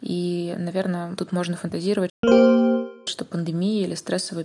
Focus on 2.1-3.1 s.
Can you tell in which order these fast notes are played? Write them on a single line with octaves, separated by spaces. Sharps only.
A#3 C5 G4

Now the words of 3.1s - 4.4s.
что пандемия или стрессовые